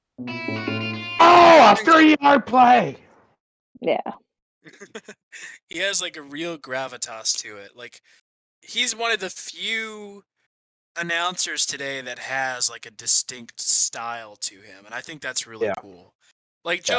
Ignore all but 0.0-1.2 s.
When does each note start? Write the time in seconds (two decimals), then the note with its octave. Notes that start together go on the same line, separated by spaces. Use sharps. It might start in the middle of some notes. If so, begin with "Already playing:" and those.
0.18 B2
0.28 A#2 E4
0.48 A2
0.56 F#4
0.67 A2 F4
0.81 F4
0.94 F4